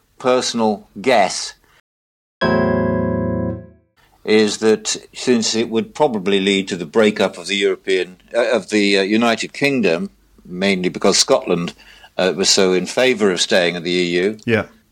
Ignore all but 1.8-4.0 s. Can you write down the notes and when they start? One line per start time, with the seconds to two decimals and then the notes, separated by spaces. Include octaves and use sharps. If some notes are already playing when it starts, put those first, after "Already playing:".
2.41 E2 A2 F#3 E4 C5 G#6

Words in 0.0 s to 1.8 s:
personal guess